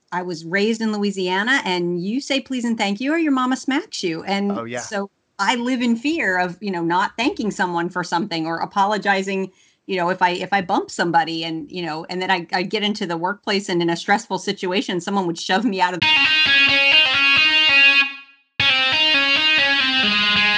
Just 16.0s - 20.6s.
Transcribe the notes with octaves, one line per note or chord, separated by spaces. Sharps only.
D#4
C#4
D#4
C#4
C#4
D#4
C4
C#4
D#4
C#4
C#4
C4
D#4
C#4
D#4
C#4
C4
G#3
G#3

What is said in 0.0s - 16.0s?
i was raised in louisiana and you say please and thank you or your mama smacks you and Oh, yeah. so i live in fear of you know not thanking someone for something or apologizing you know if i if i bump somebody and you know and then i, I get into the workplace and in a stressful situation someone would shove me out of